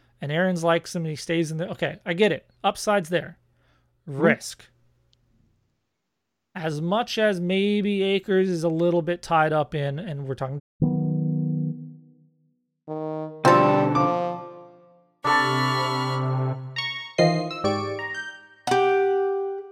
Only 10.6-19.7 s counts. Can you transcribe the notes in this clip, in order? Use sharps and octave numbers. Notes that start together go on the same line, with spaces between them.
D#3 F#3 B3
D#3
B2 D3 F3 G3 C4 A4 A5
F3 D6
C3 D4 A4 B5 C#6 F6
A#5 C#6
D#3 E3 F4 C5 D#5 C7
E6
G#2 G4 D5 C#6 D7
A#5
G6
G4 F#5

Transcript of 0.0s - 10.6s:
and Arians likes him, and he stays in there. Okay, I get it. Upside's there. Mm-hmm. Risk. As much as maybe Akers is a little bit tied up in, and we're talking